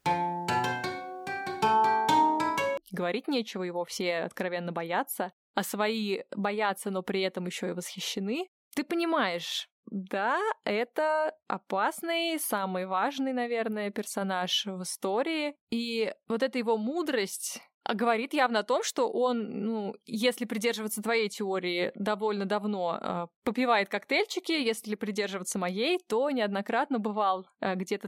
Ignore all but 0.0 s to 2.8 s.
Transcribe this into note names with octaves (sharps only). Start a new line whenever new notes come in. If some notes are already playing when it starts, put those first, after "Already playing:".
F3
B2
C5
F#4
G4
F#4
A3
G4
D#4
E4
C#5